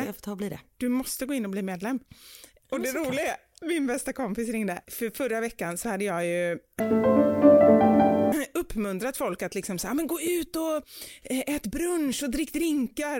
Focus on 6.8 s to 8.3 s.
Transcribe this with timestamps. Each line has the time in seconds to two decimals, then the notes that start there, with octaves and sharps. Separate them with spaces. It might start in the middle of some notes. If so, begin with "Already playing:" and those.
Already playing: A3 E5
6.91 A3
7.04 C5
7.16 D4
7.42 D4 D5
7.61 E5
7.68 A3
7.81 G5
7.93 D4
8.00 G5